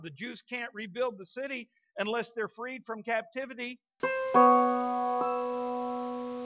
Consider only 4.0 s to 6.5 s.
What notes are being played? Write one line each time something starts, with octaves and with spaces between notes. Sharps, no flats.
C5
B3 C#5
E6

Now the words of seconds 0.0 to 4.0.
The Jews can't rebuild the city unless they're freed from captivity.